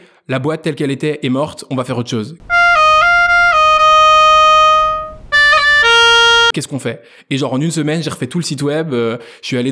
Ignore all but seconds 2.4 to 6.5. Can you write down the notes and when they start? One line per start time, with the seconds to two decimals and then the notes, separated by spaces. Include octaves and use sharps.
2.51 F5
2.76 D#5
3.02 F5
3.28 F5
3.53 D#5
3.78 D#5
5.32 D5
5.52 D#5
5.57 D5
5.83 A#4